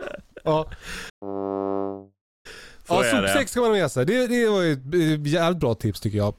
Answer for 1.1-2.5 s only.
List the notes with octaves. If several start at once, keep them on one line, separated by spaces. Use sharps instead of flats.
G2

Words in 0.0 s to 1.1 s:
Ja,